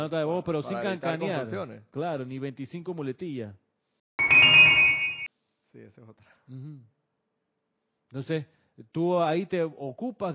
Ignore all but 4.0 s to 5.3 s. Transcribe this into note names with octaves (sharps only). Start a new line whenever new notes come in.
C#7
D#7
F7
D#7
C#7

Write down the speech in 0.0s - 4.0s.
nota de voz, pero sin cancanear. Claro, ni 25 muletillas.